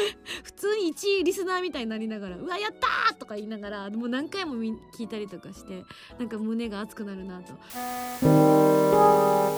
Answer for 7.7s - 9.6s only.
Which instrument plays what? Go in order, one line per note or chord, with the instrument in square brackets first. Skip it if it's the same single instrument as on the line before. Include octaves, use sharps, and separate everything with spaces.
[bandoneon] B3
[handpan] D#3 C4 [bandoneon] G3
[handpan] G#4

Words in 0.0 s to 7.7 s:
普通に1位リスナーみたいになりながら「うわやったー!」とか言いながらもう何回も聞いたりとかして なんか胸が熱くなるなと。